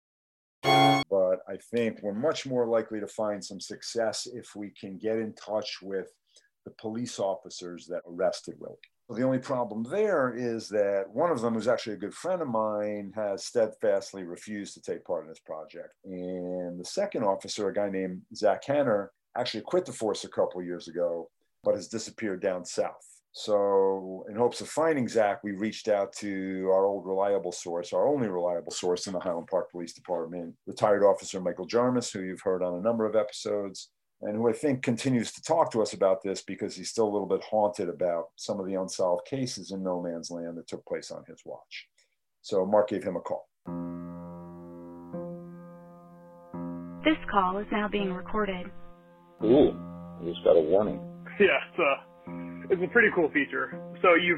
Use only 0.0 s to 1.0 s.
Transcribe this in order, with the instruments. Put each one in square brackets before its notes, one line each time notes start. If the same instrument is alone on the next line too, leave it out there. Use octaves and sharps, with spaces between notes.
[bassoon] A2 [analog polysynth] C#3 F4 C7 [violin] C#6